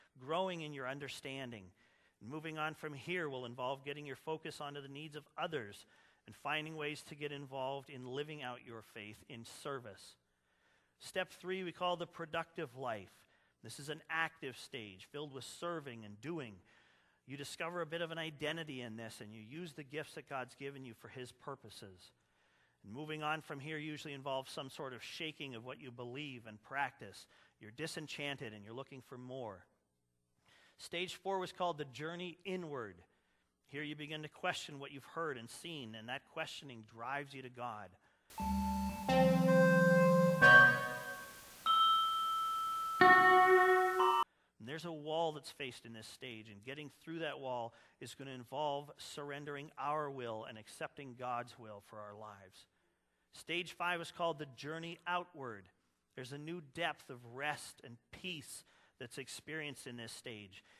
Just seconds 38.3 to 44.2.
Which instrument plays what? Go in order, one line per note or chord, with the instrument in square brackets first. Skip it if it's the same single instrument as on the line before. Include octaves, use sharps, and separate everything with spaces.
[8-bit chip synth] D2 G3 A5
[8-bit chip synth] D#3 F3 G3 [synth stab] C4
[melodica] C5
[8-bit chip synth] C3 [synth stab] B3 C#5 [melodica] D#5 B5 C#6 [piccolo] G6
[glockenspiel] E6 G7
[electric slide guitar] F#4 [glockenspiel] E6
[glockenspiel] A#5 C6 D6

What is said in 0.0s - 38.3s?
growing in your understanding. And moving on from here will involve getting your focus onto the needs of others and finding ways to get involved in living out your faith in service. Step three, we call the productive life. This is an active stage filled with serving and doing. You discover a bit of an identity in this, and you use the gifts that God's given you for His purposes. And moving on from here usually involves some sort of shaking of what you believe and practice. You're disenchanted and you're looking for more. Stage four was called the journey inward. Here you begin to question what you've heard and seen, and that questioning drives you to God.